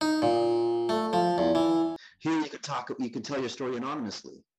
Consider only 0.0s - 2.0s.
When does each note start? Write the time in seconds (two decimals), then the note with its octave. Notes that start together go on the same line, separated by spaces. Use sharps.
0.01 D#4
0.22 A#2
0.89 A3
1.13 F3
1.38 E2
1.55 E3